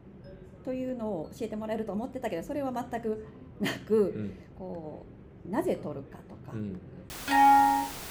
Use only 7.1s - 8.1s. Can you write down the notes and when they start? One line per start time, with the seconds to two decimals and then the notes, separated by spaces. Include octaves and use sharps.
7.28 C#4 G#5 A#5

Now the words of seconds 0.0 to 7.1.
というのを教えてもらえると思ってたけどそれは全くなく、うん。こうなぜ撮るかとか、うん。